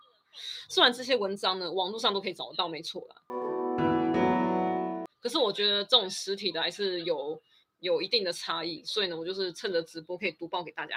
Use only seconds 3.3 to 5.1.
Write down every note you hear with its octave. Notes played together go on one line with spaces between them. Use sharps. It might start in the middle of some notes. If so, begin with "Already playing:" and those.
Already playing: B3 F#4 D5
A3 E4 A4
E3 E4 B4 D5
F#3 B3 E4 D5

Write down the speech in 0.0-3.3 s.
虽然这些文章呢，网络上都可以找得到，没错啦。